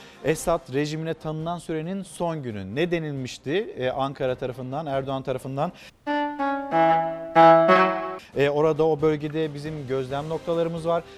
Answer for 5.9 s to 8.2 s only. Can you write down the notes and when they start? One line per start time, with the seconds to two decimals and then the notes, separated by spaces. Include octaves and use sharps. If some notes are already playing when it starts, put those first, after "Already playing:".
6.07 D4
6.39 C#4
6.72 E3
7.36 E3
7.68 F#3